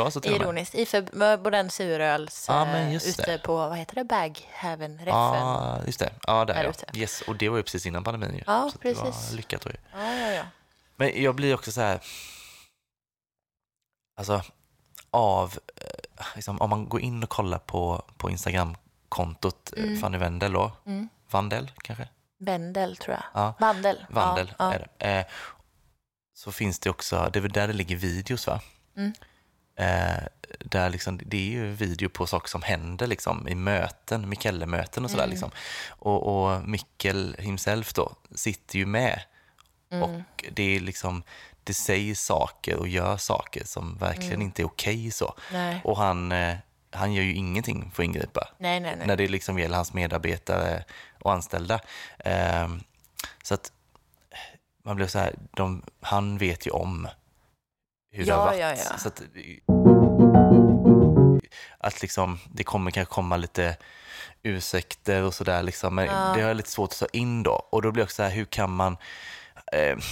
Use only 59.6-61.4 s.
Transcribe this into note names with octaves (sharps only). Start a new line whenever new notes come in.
B1
A#2 F#3 A#3
B1
A#2 F#3 A#3
B1 F#5
A#2 F#3 A#3
B1
A#2 F#3 A#3
D#2
C#3 F#3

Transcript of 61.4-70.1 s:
att liksom, det kommer kanske komma lite ursäkter och sådär, liksom, men det har jag lite svårt att ta in då. Och då blir jag också så här, hur kan man eh,